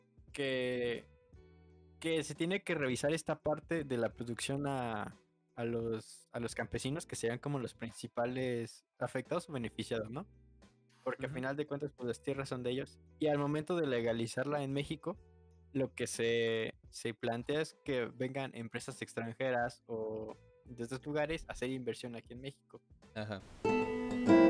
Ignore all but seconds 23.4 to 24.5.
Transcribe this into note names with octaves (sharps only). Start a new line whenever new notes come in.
B3 A4
B3
B3
F#2 A#3 C4 E4